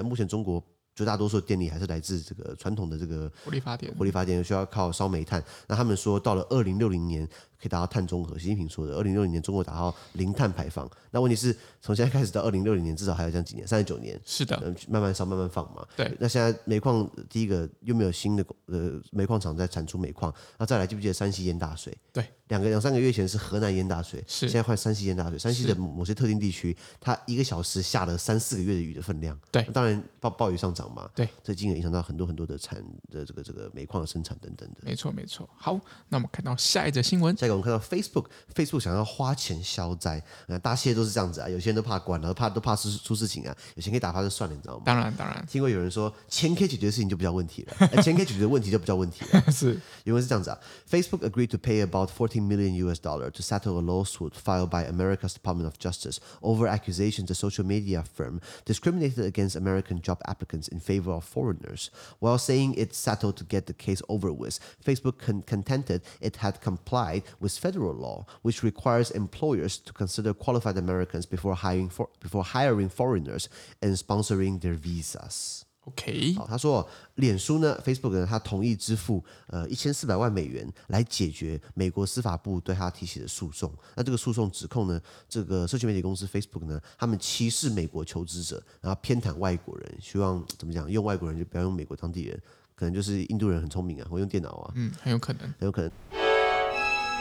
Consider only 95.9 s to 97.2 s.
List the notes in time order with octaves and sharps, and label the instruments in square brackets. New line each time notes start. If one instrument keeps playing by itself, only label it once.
[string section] E4 G4 A4 C#5 D#5 F#5
B3 G#5 E6